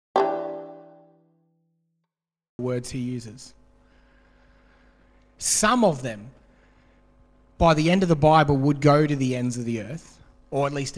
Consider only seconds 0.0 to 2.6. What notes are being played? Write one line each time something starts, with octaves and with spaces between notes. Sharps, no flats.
E3 D4 G4